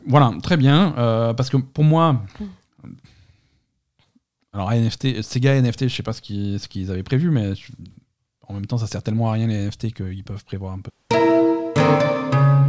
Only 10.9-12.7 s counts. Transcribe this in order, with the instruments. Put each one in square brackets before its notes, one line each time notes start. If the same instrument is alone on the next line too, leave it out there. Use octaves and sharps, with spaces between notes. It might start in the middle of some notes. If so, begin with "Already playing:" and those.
[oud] E4 A#4
D3 D#3 C4
D5
C#3